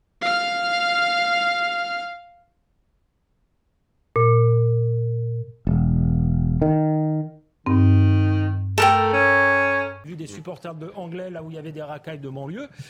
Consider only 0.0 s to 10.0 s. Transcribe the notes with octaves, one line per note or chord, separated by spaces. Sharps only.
F5 F6
A#2
E1
D#3
G2 D#3 C4
A3 A4 A#4 G5
C#4